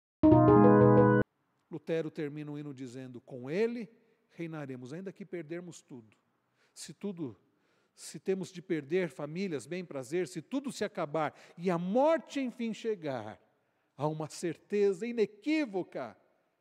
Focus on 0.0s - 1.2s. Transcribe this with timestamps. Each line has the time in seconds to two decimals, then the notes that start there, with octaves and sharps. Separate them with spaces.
0.23 D#4
0.32 B2 F4
0.48 G#4
0.56 G#3
0.64 B4
0.80 B2 B4
0.97 B4
1.06 B2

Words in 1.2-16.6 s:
Lutero termina o hino dizendo: Com ele reinaremos, ainda que perdermos tudo. Se tudo, se temos de perder famílias, bem prazer, se tudo se acabar e a morte enfim chegar, há uma certeza inequívoca: